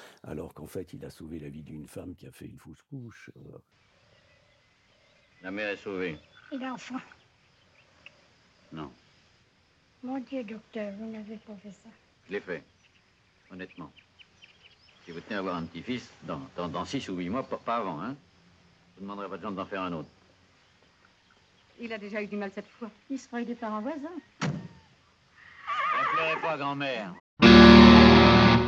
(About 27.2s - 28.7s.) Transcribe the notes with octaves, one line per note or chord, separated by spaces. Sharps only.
D#2 A#2 F#3 G3 A#3 F4